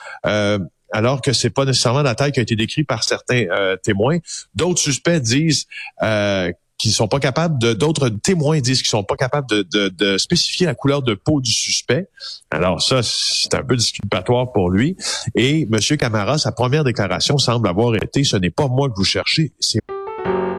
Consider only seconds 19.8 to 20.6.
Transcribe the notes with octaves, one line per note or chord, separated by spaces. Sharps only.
G4
A4
F#4
F#1 F#2 F#3 G4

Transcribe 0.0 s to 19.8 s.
euh, alors que c'est pas nécessairement la taille qui a été décrite par certains euh, témoins. D'autres suspects disent euh, qu'ils sont pas capables de, d'autres témoins disent qu'ils sont pas capables de, de, de spécifier la couleur de peau du suspect. Alors ça, c'est un peu disculpatoire pour lui. Et M. Camara, sa première déclaration semble avoir été ce n'est pas moi que vous cherchez, c'est